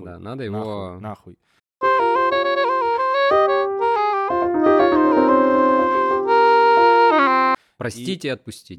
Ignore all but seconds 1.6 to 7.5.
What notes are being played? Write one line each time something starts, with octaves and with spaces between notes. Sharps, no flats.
G4 C5
F4 A#4
G4 C5
F4 C#5
C#5
C#5
A#4
C5
A#4
C5
C#5
G4 D#5
C#5
A#4
G#4
G4
F4 C5
F4
D#4
G4 D#5
F4 C#5
D#4
C5
C#4
C4 A#4
C#4 C5
D#4
F4
G4
G4
A#4
F4
D#4
C#4
C4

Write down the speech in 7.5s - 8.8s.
Простить и, и отпустить.